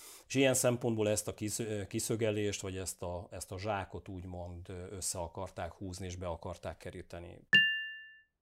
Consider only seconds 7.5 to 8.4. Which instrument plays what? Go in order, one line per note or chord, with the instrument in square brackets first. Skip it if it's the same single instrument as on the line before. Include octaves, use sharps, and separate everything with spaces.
[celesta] A6 F7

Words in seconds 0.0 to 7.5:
És ilyen szempontból ezt a kiszögelést, vagy ezt a, ezt a zsákot úgymond össze akarták húzni, és be akarták keríteni